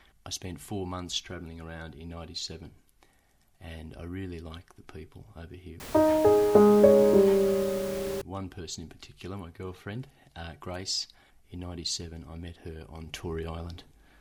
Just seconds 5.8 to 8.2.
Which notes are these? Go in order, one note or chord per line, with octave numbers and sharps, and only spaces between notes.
D#4
G#4
G#3
C#5
G3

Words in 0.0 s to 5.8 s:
I spent four months travelling around in 97 and I really like the people over here.